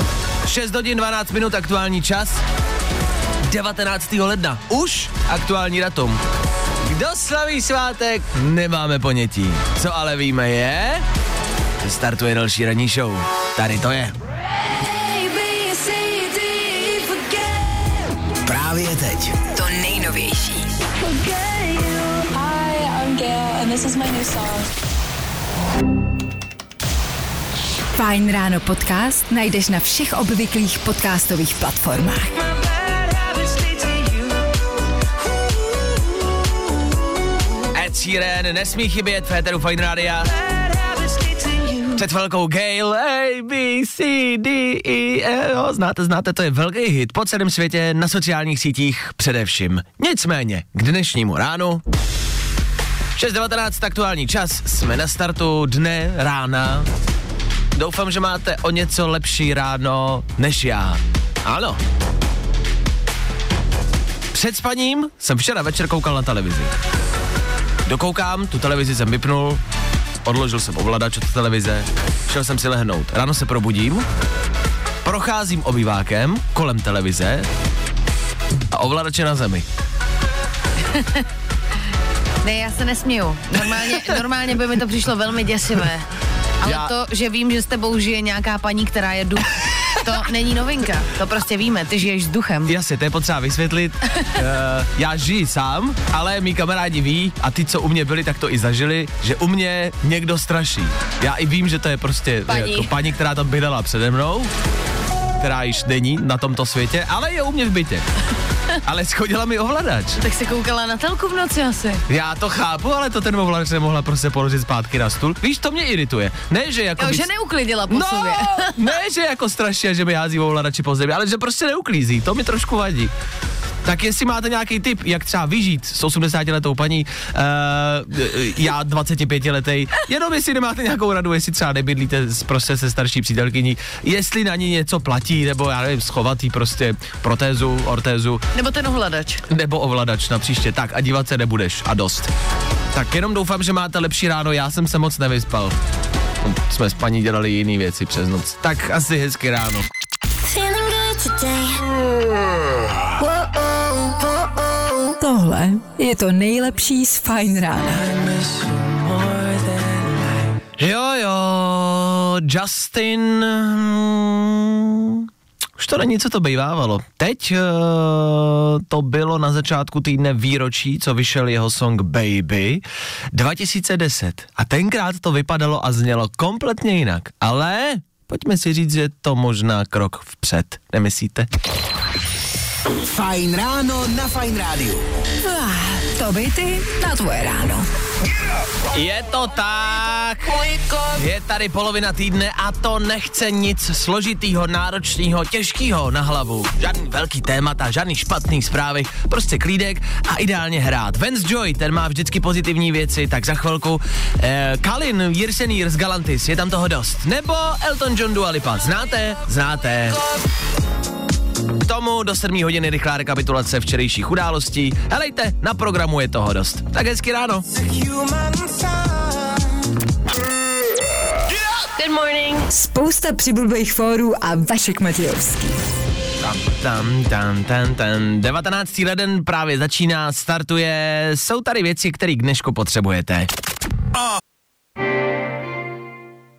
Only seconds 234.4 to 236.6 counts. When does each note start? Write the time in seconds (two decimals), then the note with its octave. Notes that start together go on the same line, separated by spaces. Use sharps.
234.96 C3 A#3 D4 G4
235.62 F4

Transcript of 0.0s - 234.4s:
6 hodin 12 minut aktuální čas. 19. ledna. Už aktuální datum. Kdo slaví svátek, nemáme ponětí. Co ale víme je, že startuje další ranní show. Tady to je. Právě teď. To nejnovější. Hi, I'm Gail, and this is my new song. Fajn ráno podcast najdeš na všech obvyklých podcastových platformách. Ed Sheeran nesmí chybět v Féteru Fine Rádia. Před velkou Gail, A, B, C, D, E, F, jo, znáte, znáte, to je velký hit po celém světě, na sociálních sítích především. Nicméně, k dnešnímu ránu, 6.19 aktuální čas, jsme na startu dne, rána. Doufám, že máte o něco lepší ráno než já. Ano. Před spaním jsem včera večer koukal na televizi. Dokoukám, tu televizi jsem vypnul, odložil jsem ovladač od televize, šel jsem si lehnout. Ráno se probudím, procházím obývákem kolem televize a ovladač je na zemi. Ne, já se nesměju. Normálně, normálně by mi to přišlo velmi děsivé. Ale já... to, že vím, že s tebou žije nějaká paní, která je duch, to není novinka. To prostě víme, ty žiješ s duchem. Jasně, to je potřeba vysvětlit. uh, já žiji sám, ale mý kamarádi ví a ty, co u mě byli, tak to i zažili, že u mě někdo straší. Já i vím, že to je prostě Paní. jako paní, která tam bydlela přede mnou, která již není na tomto světě, ale je u mě v bytě. Ale schodila mi ovladač. Tak si koukala na telku v noci asi. Já to chápu, ale to ten ovladač nemohla prostě položit zpátky na stůl. Víš, to mě irituje. Ne, že jako... Jo, víc- že neuklidila po No, sobě. ne, že jako strašně, že mi hází ovladači po zemi, ale že prostě neuklízí, to mi trošku vadí. Tak jestli máte nějaký tip, jak třeba vyžít s 80 letou paní, uh, já 25 letý, jenom jestli nemáte nějakou radu, jestli třeba nebydlíte s, prostě se starší přítelkyní, jestli na ní něco platí, naštěstí, nebo já nevím, schovat jí prostě protézu, ortézu, Nebo ten ovladač. nebo ovladač na příště. Tak a dívat se nebudeš a dost. Tak jenom doufám, že máte lepší ráno, já jsem se moc nevyspal. No, Jsme s paní dělali jiné věci přes noc. Tak asi hezky ráno. Tohle je to nejlepší z Fajn rána. Jo, jo, Justin... hmm, Už to není, co to bývávalo. Teď uh, to bylo na začátku týdne výročí, co vyšel jeho song Baby 2010. A tenkrát to vypadalo a znělo kompletně jinak. Ale pojďme si říct, že to možná krok vpřed, nemyslíte? Fajn ráno na Fajn rádiu. Ah, to by ty na tvoje ráno. Je to tak. Je tady polovina týdne a to nechce nic složitýho, náročného, těžkého na hlavu. Žádný velký témata, žádný špatný zprávy, prostě klídek a ideálně hrát. Vance Joy, ten má vždycky pozitivní věci, tak za chvilku. Eh, Kalin, Jirsenýr z Galantis, je tam toho dost. Nebo Elton John Dua Lipa, znáte? Znáte. K tomu do 7 hodiny rychlá rekapitulace včerejších událostí. Helejte, na programu je toho dost. Tak hezky ráno. Good morning. Spousta přibulbých fórů a Vašek Matějovský. Tam, tam, tam, tam, tam. 19. leden právě začíná, startuje. Jsou tady věci, které k dnešku potřebujete.